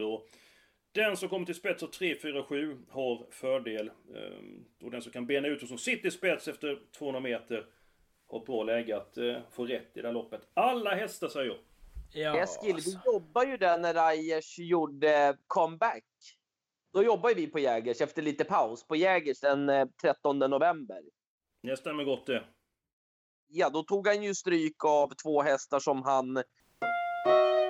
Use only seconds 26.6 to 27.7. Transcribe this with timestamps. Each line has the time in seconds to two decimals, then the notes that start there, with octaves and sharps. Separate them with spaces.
26.82 F5
27.25 F#4 D#5 E5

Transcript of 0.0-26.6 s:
Och den som kommer till spets av 3, 4, 7 har fördel. Ehm, och den som kan bena ut och som sitter i spets efter 200 meter har bra läge att eh, få rätt i det här loppet. Alla hästar säger jag. Ja, Eskil, alltså. vi jobbar ju där när Rajers gjorde comeback. Då jobbar vi på Jägers efter lite paus på Jägers den 13 eh, november. Det stämmer gott det. Ja, då tog han ju stryk av två hästar som han